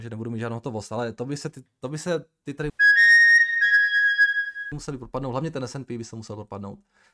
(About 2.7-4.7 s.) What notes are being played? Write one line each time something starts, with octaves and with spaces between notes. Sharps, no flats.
G#6
A#6
G#6